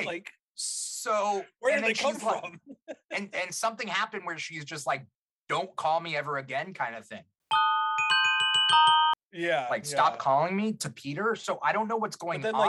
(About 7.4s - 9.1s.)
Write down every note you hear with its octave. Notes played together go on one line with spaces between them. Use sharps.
A5 D#6 F#6 G7
D#7
C6 G6 F#7
D#7
F#7
F#7
A#5 D#6 G6 G7
G7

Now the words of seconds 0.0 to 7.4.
like so where did they come from? Like, and and something happened where she's just like, "Don't call me ever again," kind of thing.